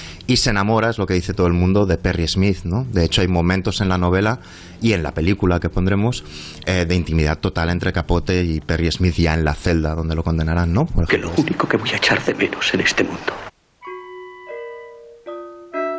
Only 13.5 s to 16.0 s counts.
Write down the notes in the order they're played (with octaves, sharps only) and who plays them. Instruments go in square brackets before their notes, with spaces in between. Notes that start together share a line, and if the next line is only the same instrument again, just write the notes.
[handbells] F#4 C#6 C#7 [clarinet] B5
[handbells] A#4 D5 D#5
F4 D5 D#6
[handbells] D4 F#4 D#5 [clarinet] E5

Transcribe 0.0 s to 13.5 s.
y se enamora, es lo que dice todo el mundo, de Perry Smith, ¿no? De hecho hay momentos en la novela y en la película que pondremos eh, de intimidad total entre Capote y Perry Smith ya en la celda donde lo condenarán, ¿no? Lo único que voy a echar de menos en este mundo